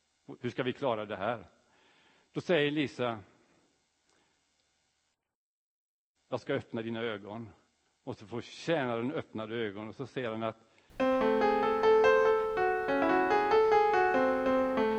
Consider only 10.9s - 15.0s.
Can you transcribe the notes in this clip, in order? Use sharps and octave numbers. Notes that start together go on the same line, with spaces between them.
C4
A3
G#4
A4
A4
C5
A4
F#4
C#4
E4
F#4
G#4
A4
G#4
F#4
C4
C4
A3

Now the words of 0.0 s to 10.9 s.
Hur ska vi klara det här? Då säger Elisa, jag ska öppna dina ögon. Och så får tjänaren öppnade ögon och så ser han att